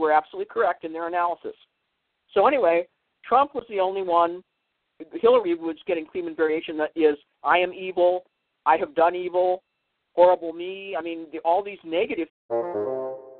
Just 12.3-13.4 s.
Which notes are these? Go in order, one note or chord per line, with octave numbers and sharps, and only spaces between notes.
A#2
F3
G#2
C3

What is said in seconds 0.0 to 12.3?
were absolutely correct in their analysis. So anyway, Trump was the only one Hillary was getting Kleeman variation that is, I am evil, I have done evil, horrible me. I mean, the, all these negative